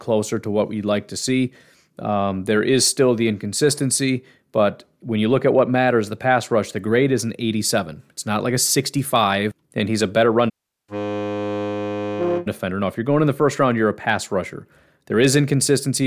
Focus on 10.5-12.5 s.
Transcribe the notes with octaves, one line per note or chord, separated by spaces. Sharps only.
G#2
F3